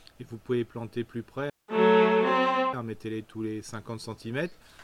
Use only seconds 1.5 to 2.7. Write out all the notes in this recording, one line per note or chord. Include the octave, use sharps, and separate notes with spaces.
F#3 A3
C4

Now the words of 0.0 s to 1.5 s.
et vous pouvez planter plus près.